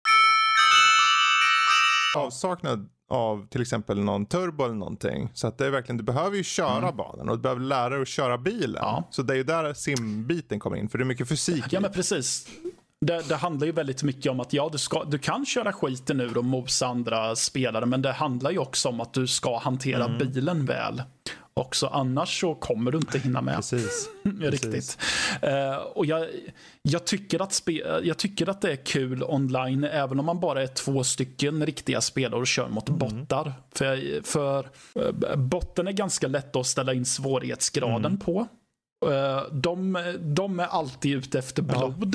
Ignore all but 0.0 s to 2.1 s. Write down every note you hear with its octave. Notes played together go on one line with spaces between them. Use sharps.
E6 A6 C#7 D7
D#6 G6 A6
D#6 F#6 E7 F#7
D6
A#6 D7
D6 D#6 G6 D7 E7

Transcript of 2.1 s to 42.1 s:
avsaknad av till exempel någon turbo eller någonting. Så att det är verkligen, du behöver ju köra mm. banan och du behöver lära dig att köra bilen. Ja. Så det är ju där simbiten kommer in, för det är mycket fysik. Ja, men precis. Det, det, handlar ju väldigt mycket om att ja, du, ska, du kan köra skiten ur och mosa andra spelare, men det handlar ju också om att du ska hantera mm. bilen väl. Också annars så kommer du inte hinna med. Precis. Riktigt. Precis. Uh, och jag, jag, tycker att spe, jag tycker att det är kul online, även om man bara är två stycken riktiga spelare och kör mot mm. bottar. För, för uh, botten är ganska lätt att ställa in svårighetsgraden mm. på. Eh, de, de, är alltid ute efter blod.